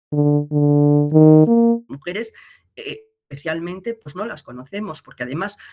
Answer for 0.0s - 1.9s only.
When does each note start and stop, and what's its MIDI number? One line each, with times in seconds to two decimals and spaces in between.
0.13 0.38 50
0.52 1.07 50
1.12 1.47 51
1.47 1.72 58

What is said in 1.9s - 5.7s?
mujeres especialmente, pues no las conocemos, porque además